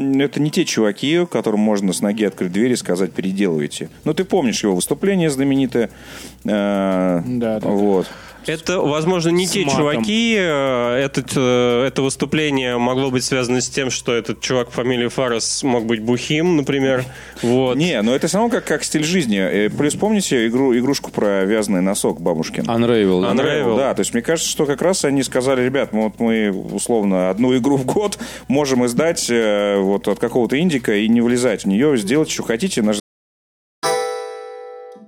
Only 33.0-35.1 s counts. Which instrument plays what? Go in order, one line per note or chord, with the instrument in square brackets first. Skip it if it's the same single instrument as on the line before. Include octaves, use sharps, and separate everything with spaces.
[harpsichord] E4 G4 A4 B4 G5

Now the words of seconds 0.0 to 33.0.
это не те чуваки, которым можно с ноги открыть дверь и сказать «переделывайте». Ну, ты помнишь его выступление знаменитое. э, Да, да, Вот. Это, возможно, не те матом. чуваки. Э, Этот, э, это выступление могло быть связано с тем, что этот чувак по фамилии Фаррес мог быть бухим, например. Вот. Не, но это все равно как, как стиль жизни. Э, Плюс помните игру, игрушку про вязаный носок бабушкин? Unravel. да? Unravel. Да, то есть мне кажется, что как раз они сказали, ребят, мы, вот мы условно одну игру в год можем издать вот от какого-то индика и не влезать в нее, сделать, что хотите, наша